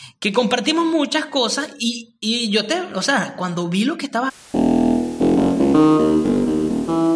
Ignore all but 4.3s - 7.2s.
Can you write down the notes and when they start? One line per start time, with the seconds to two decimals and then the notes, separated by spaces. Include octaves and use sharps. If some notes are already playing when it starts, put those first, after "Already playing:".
4.54 E1
5.20 F1
5.37 F#1
5.59 C#2
5.74 D#3
5.99 D#2
6.24 G1
6.46 D#2
6.69 D#1
6.88 E3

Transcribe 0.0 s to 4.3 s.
que compartimos muchas cosas y, y, yo te, o sea, cuando vi lo que estabas